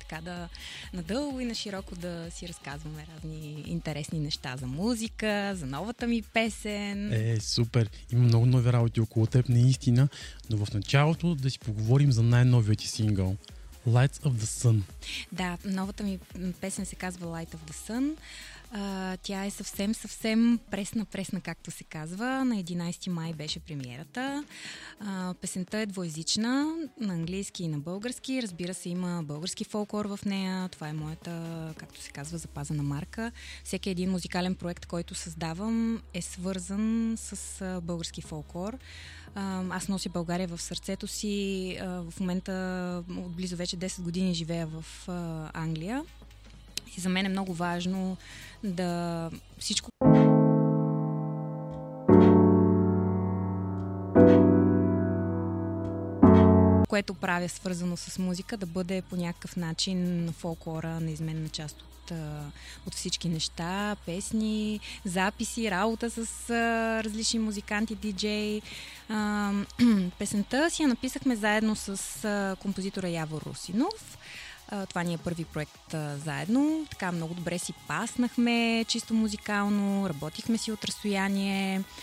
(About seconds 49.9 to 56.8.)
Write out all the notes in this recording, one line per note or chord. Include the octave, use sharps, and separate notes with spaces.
D#3 A3 C4
G2 F#3 A3
G2 F#3 B3 E4 B4
F#2 F#3 A3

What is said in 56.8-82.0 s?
което правя свързано с музика, да бъде по някакъв начин фолклора, неизменна част от, от всички неща, песни, записи, работа с различни музиканти, диджей. Песента си я написахме заедно с композитора Явор Русинов. Това ни е първи проект заедно. Така много добре си паснахме, чисто музикално, работихме си от разстояние.